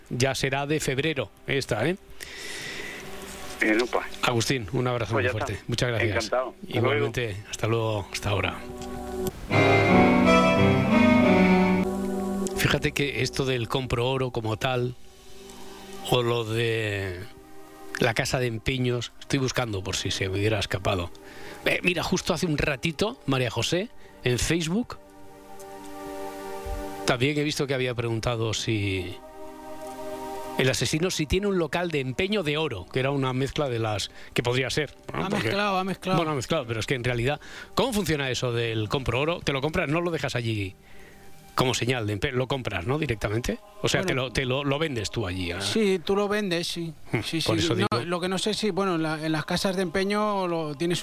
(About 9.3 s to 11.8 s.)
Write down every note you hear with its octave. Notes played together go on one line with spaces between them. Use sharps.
G#2 C#3 E3 D#4 F4 G4
E2 D3 F#3 C#4
B4 D5 E5
G2 C3
A3 B3 D#4
G2 F#3 D4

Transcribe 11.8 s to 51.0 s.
Fíjate que esto del compro oro como tal, o lo de la casa de empeños, estoy buscando por si se me hubiera escapado. Eh, mira, justo hace un ratito, María José, en Facebook, también he visto que había preguntado si el asesino si tiene un local de empeño de oro, que era una mezcla de las que podría ser. ¿no? Ha Porque- mezclado, ha mezclado. bueno, mezclado, pero es que en realidad, ¿cómo funciona eso del compro oro? ¿Te lo compras, no lo dejas allí como señal de empe- lo compras, ¿no? Directamente. O sea, Bueno. te, lo, te lo, lo vendes tú allí. ah. Sí, tú lo vendes, sí. Sí, Por sí. eso No, digo. lo que no sé si, bueno, en, la- en las casas de empeño lo, tienes